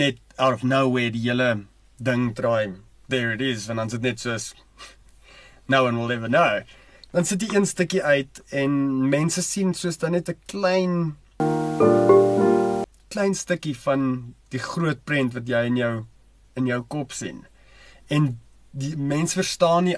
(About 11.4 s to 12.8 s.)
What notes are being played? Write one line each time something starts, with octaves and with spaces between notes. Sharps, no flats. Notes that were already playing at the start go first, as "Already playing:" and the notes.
Already playing: D#3 A#3 F4
A#2 G3 D4 F4 A4
G4
G3 A#3 F4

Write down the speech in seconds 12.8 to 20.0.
klein stukkie van die groot prent wat jy in jou in jou kop sien. En die mense verstaan nie